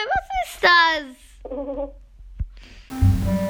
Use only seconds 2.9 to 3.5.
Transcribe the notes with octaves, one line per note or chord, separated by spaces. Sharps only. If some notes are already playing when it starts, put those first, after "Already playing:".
Already playing: C4
G2
F2
F#2 G3